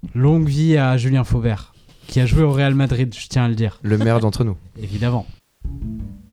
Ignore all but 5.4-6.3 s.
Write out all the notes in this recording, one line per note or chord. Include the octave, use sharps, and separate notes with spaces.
C#3
A2
G2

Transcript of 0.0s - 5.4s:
Longue vie à Julien Faubert, qui a joué au Real Madrid, je tiens à le dire. Le meilleur d'entre nous. Évidemment.